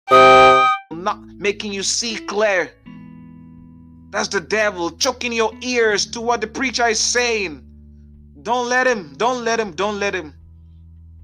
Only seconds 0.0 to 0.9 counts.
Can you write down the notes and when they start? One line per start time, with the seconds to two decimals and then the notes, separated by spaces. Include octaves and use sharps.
0.11 C3 G5 D#6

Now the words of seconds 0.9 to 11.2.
not making you see clear. That's the devil choking your ears to what the preacher is saying. Don't let him, don't let him, don't let him.